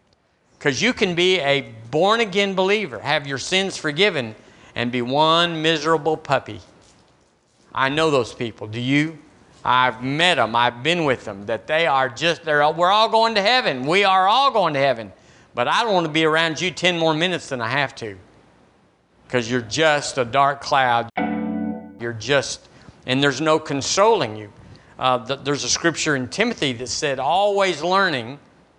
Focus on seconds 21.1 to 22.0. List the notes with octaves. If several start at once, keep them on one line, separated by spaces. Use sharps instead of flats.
F#2 A3 D4 B4 E5 F#5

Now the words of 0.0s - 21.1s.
Because you can be a born again believer, have your sins forgiven, and be one miserable puppy. I know those people. Do you? I've met them. I've been with them. That they are just, they're, we're all going to heaven. We are all going to heaven. But I don't want to be around you 10 more minutes than I have to. Because you're just a dark cloud.